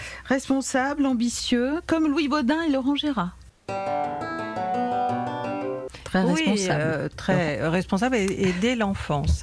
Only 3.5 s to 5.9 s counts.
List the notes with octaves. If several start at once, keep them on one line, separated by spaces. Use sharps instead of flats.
G3
D3
E2
E4
A3
F#3
B3
G3
B2
D4
G3
C3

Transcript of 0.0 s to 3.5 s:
Responsables, ambitieux, comme Louis Baudin et Laurent Gérard.